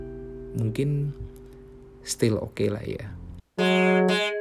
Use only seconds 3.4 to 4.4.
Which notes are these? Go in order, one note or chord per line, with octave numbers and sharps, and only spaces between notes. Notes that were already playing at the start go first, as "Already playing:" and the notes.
F#3 G#3
G#3